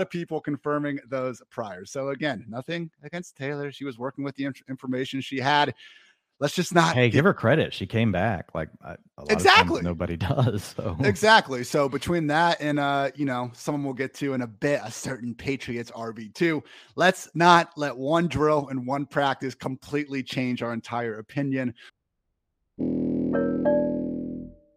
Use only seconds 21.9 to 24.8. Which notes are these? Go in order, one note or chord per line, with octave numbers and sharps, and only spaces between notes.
E1
E4 A#4 C#5
D#4 D5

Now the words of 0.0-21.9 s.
of people confirming those priors. So again, nothing against Taylor. She was working with the information she had let's just not hey give her credit. She came back. Like exactly. nobody does so. Exactly. So between that and uh you know someone we'll get to in a bit a certain patriots rb2 let's not let one drill and one practice completely change our entire opinion